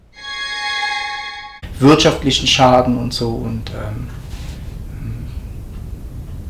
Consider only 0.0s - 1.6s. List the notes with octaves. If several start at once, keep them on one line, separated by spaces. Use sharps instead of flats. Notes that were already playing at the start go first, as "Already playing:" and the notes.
G#5 C#6 G#6 A#6 C7